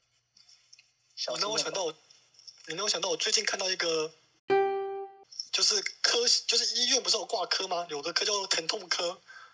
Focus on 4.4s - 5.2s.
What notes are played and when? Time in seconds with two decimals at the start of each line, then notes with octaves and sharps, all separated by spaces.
4.50 G4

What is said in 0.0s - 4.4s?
你让我想到，你让我想到，我最近看到一个，